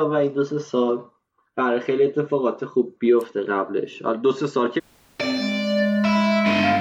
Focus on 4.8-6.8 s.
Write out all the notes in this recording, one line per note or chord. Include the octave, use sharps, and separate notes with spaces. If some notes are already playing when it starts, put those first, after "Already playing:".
C4 D5
G#3
E4
G2 D3
F5